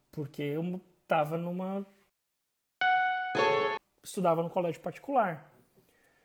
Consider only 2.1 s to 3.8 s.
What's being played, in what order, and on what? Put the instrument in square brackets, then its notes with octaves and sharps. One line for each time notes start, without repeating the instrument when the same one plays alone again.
[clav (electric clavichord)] F#5
[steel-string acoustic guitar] G#4 A4 C#5